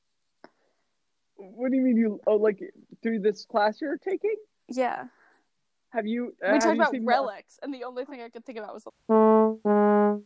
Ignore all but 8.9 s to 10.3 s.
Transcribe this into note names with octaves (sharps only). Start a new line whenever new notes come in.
A3
G#3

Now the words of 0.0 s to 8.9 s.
what do you mean you? Oh, like through this class you're taking? yeah, Have you? Uh, we talked about relics, and the only thing I could think about was the